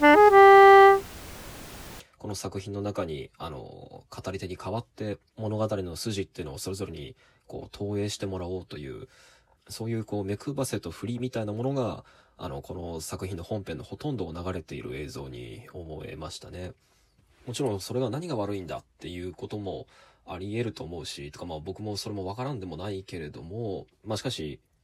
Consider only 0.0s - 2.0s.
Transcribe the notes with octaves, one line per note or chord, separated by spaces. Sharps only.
D4
G#4
G4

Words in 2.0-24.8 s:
この作品の中に、あの、語り手に代わって物語の筋っていうのをそれぞれに、こう、投影してもらおうという、そういうこう、目くばせと振りみたいなものが、あの、この作品の本編のほとんどを流れている映像に思えましたね。もちろんそれが何が悪いんだっていうこともあり得ると思うし、とかまあ僕もそれもわからんでもないけれども、まあしかし、